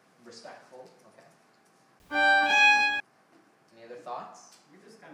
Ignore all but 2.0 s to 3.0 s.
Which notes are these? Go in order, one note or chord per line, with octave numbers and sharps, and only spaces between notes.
D4 G5
G#5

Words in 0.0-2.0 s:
respectful. Okay.